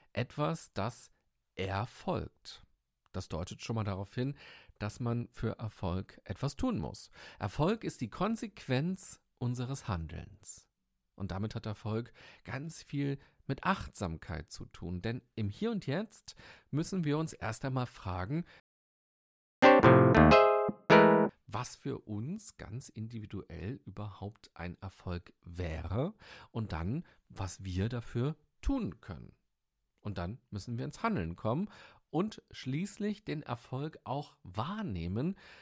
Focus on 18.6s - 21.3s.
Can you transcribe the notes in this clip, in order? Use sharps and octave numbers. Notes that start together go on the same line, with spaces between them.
C4 D4 G4 C5 C#5
A2 C3 F3
D#2 A3
G#4 C5 D#5 E5
E3 G#3 A3 A#4 B4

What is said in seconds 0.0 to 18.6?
Etwas, das erfolgt. Das deutet schon mal darauf hin, dass man für Erfolg etwas tun muss. Erfolg ist die Konsequenz unseres Handelns. Und damit hat Erfolg ganz viel mit Achtsamkeit zu tun. Denn im Hier und Jetzt müssen wir uns erst einmal fragen,